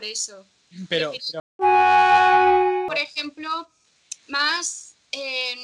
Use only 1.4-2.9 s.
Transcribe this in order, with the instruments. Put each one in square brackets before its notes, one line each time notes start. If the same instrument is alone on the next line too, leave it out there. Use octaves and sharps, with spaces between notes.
[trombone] F#4 [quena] G#5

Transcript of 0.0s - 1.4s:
eso. Pero, Prefiero,